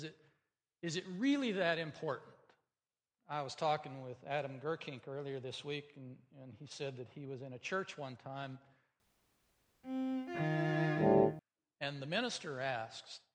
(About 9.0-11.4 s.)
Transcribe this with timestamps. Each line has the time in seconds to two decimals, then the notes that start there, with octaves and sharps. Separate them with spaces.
9.86 C4
10.31 D#3 F4
10.98 D2 A2 G3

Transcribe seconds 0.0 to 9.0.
it, is it really that important? I was talking with Adam Gerkink earlier this week, and, and he said that he was in a church one time,